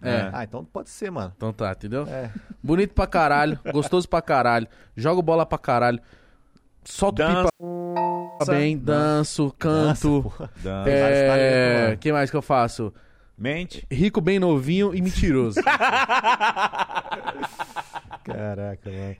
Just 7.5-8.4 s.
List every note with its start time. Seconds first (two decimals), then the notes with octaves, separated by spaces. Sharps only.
7.61 F3
7.96 E5 A5 A#5